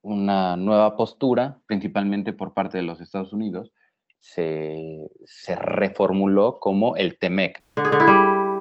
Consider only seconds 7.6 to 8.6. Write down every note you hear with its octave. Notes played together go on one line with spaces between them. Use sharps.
D3
G#4
D3
E4
G3